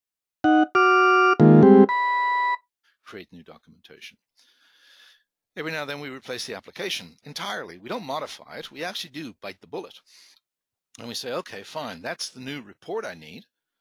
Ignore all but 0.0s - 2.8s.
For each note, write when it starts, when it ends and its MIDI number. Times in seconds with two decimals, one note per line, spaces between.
0.44 0.63 63
0.44 0.63 78
0.75 1.33 66
0.75 1.33 86
0.75 1.33 89
1.40 1.62 51
1.40 1.62 56
1.40 1.62 58
1.40 1.62 65
1.63 1.84 55
1.63 1.84 56
1.63 1.84 60
1.63 1.84 67
1.89 2.54 83